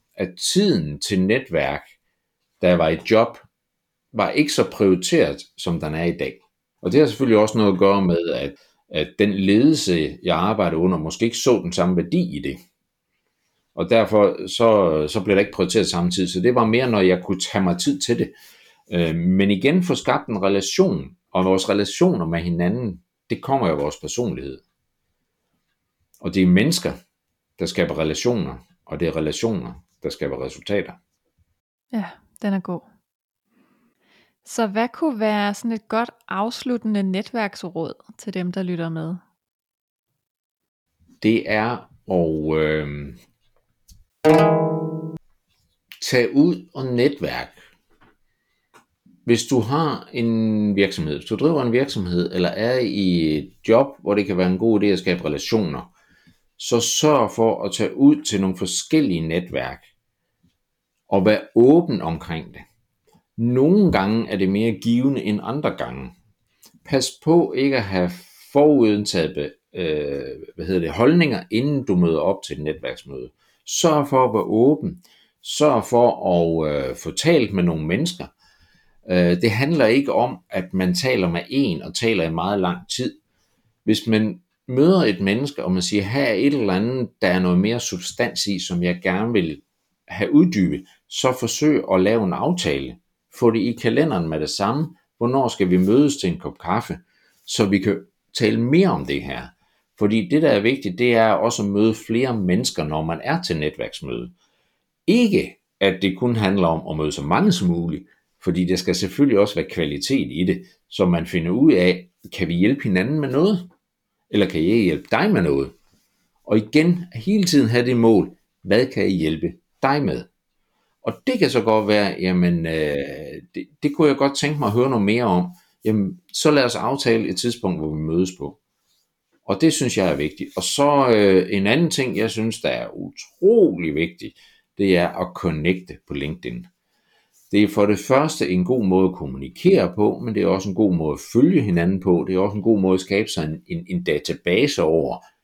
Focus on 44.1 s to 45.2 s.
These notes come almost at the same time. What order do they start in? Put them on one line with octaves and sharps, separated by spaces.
D#3 E3 E4 G#3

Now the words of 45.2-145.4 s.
tage ud og netværk. Hvis du har en virksomhed, hvis du driver en virksomhed, eller er i et job, hvor det kan være en god idé at skabe relationer, så sørg for at tage ud til nogle forskellige netværk og være åben omkring det. Nogle gange er det mere givende end andre gange. Pas på ikke at have forudindtaget øh, hvad hedder det, holdninger, inden du møder op til et netværksmøde. Sørg for at være åben. Sørg for at øh, få talt med nogle mennesker. Øh, det handler ikke om, at man taler med en og taler i meget lang tid. Hvis man møder et menneske, og man siger, her er et eller andet, der er noget mere substans i, som jeg gerne vil have uddybet, så forsøg at lave en aftale. Få det i kalenderen med det samme. Hvornår skal vi mødes til en kop kaffe, så vi kan tale mere om det her. Fordi det, der er vigtigt, det er også at møde flere mennesker, når man er til netværksmøde. Ikke, at det kun handler om at møde så mange som muligt, fordi der skal selvfølgelig også være kvalitet i det, så man finder ud af, kan vi hjælpe hinanden med noget? Eller kan jeg hjælpe dig med noget? Og igen, hele tiden have det mål, hvad kan jeg hjælpe dig med? Og det kan så godt være, jamen, øh, det, det kunne jeg godt tænke mig at høre noget mere om. Jamen, så lad os aftale et tidspunkt, hvor vi mødes på. Og det synes jeg er vigtigt. Og så øh, en anden ting, jeg synes, der er utrolig vigtigt, det er at connecte på LinkedIn. Det er for det første en god måde at kommunikere på, men det er også en god måde at følge hinanden på. Det er også en god måde at skabe sig en, en, en database over